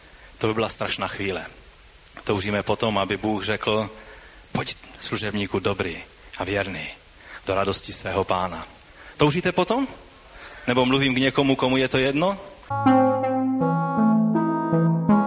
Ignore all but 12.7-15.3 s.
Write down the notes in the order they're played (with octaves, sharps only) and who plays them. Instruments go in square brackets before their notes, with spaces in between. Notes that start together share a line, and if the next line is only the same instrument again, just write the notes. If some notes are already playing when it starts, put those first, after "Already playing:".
Already playing: [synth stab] A2 [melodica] C#4
[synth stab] C4
C4
[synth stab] E3 [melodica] C#4
[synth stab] A3
[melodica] D#4 [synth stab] E4
[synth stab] E3
[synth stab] G#3 [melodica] C#4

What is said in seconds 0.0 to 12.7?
To by byla strašná chvíle. Toužíme potom, aby Bůh řekl, pojď služebníku dobrý a věrný do radosti svého pána. Toužíte potom? Nebo mluvím k někomu, komu je to jedno?